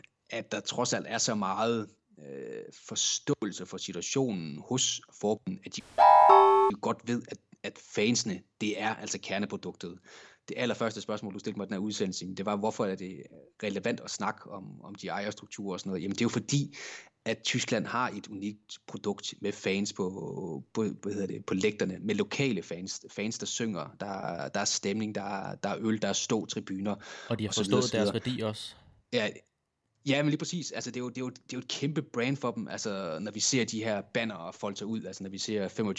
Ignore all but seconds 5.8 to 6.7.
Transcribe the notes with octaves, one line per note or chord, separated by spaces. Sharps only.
D#5 F5 G5 G#5 A#5 B5
G4 A5 C#6 E6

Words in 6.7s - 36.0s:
jo godt ved, at, at fansene, det er altså kerneproduktet det allerførste spørgsmål, du stillede mig den her udsendelse, det var, hvorfor er det relevant at snakke om, om de ejerstrukturer og sådan noget? Jamen det er jo fordi, at Tyskland har et unikt produkt med fans på, på, hvad hedder det, på lægterne, med lokale fans, fans der synger, der, der er stemning, der, der er øl, der er stå tribuner. Og de har og forstået videre, deres værdi også. Ja, Ja, men lige præcis. Altså, det, er jo, det, er jo, det er jo et kæmpe brand for dem, altså, når vi ser de her banner folde sig ud, altså når vi ser